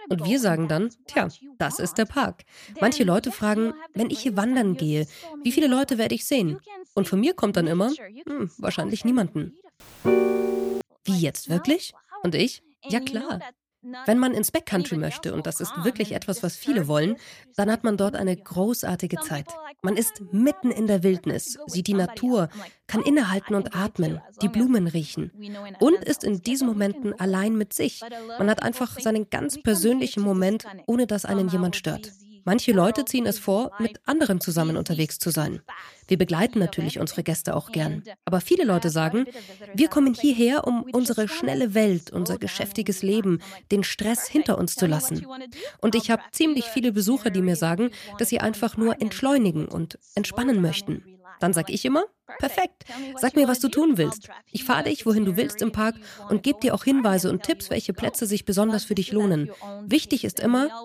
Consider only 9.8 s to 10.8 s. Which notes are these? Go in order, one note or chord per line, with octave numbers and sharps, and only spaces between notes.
A#3 F#4 G4 D5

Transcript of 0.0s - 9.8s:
Und wir sagen dann, tja, das ist der Park. Manche Leute fragen, wenn ich hier wandern gehe, wie viele Leute werde ich sehen? Und von mir kommt dann immer, hm, wahrscheinlich niemanden.